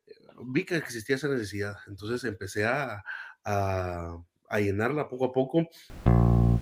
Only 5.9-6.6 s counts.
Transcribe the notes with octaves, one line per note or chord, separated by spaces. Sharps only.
A#1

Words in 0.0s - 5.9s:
vi que existía esa necesidad. Entonces empecé a, a, a llenarla poco a poco.